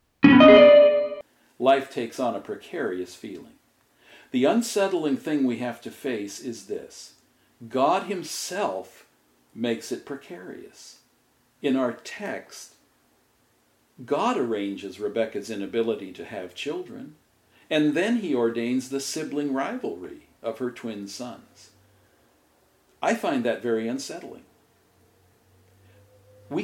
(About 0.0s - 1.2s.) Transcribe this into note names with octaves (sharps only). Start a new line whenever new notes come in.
C#4
B3
D#5
G#4
D5